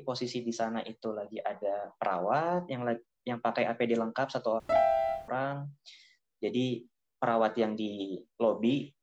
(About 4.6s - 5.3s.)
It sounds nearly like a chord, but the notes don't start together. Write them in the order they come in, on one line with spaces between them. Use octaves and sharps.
E5 F5 G5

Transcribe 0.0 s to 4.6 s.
posisi di sana itu lagi ada perawat yang yang pakai APD lengkap satu